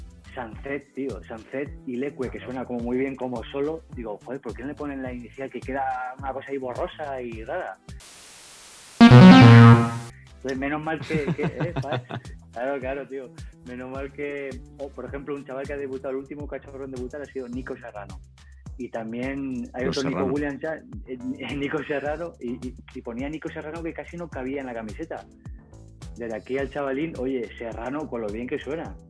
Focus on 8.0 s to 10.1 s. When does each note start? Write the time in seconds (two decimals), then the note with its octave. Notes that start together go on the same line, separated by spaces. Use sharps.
9.01 A#3
9.11 B2
9.21 F#3
9.31 C4
9.41 A#2